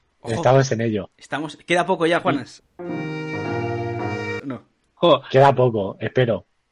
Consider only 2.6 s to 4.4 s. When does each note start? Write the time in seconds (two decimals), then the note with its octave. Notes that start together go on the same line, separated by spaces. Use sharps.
2.79 F3
2.89 C3 D#3 A#4
3.33 G#2
3.44 G2 A#2
3.99 G#2 A#4